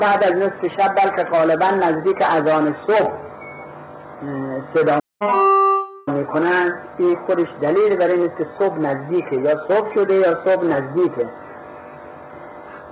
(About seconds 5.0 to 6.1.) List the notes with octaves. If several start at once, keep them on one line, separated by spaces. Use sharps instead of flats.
G#3
B3
G4